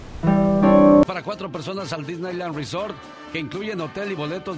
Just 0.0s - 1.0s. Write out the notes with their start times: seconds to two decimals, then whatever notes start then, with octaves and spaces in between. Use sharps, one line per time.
0.23 E3 G3
0.62 G3 C4 D4 E4 C#5 D5